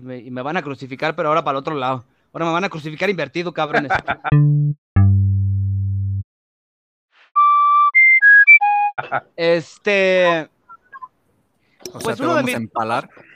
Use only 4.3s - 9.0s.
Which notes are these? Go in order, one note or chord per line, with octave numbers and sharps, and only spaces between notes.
D3
G2
D6
C7
G#6
D7
G#5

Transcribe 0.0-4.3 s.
me, y me van a crucificar, pero ahora para el otro lado. Ahora me van a crucificar invertido, cabrones.